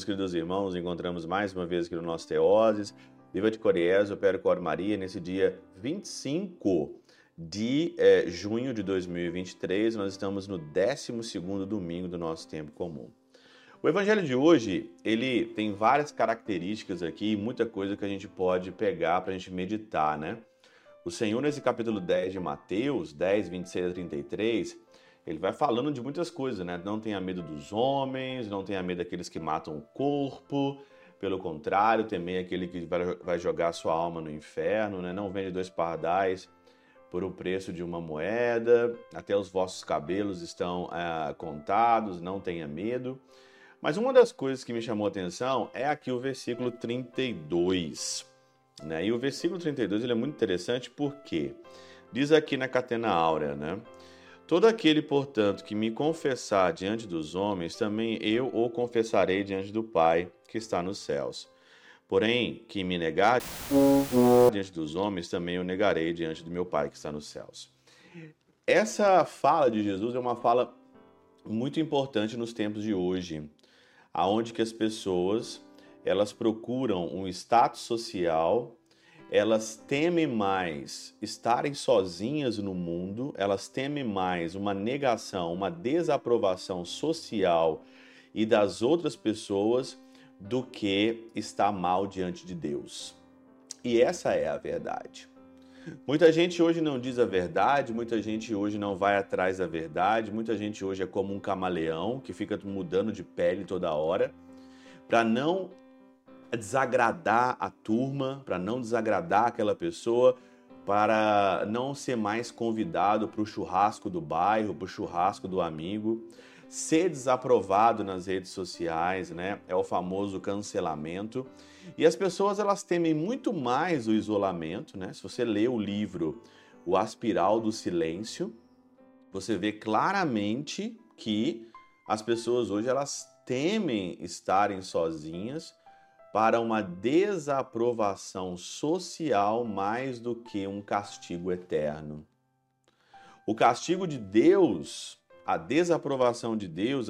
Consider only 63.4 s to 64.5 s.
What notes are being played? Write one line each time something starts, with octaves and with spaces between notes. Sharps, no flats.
C#3 C#4
B2 B3